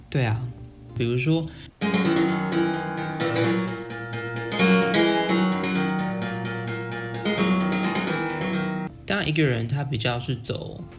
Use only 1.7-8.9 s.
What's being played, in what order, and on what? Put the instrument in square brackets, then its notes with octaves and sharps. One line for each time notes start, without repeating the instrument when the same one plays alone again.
[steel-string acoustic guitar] F#2 G#3
F#3
D#3 E3
F#3
F#2
D#3 E3
F#2
D#3
A#2 E3
E3
A#2 F#3
A#2
A#2
A#2
A#2
G#3
F#2 F#3 A#3
D#3
E3 G#3
F#2
D#3 F#3
F#2
F#3
D#3
A#2
A#2
A#2
A#2
A#2
A#2
G#3
E2 F#3
D#3
F#3
E2 G#3
F#3
D#3 E3
E2
F#3
D#3